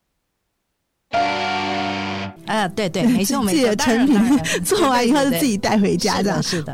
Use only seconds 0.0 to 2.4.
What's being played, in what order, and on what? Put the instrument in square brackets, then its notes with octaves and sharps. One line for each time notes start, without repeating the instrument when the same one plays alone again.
[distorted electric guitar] G2 A#4 [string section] D4 F#4 [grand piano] F5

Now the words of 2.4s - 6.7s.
呃，对对，没错没自己错，的成品 做完以后就自己带回家，这样。是的。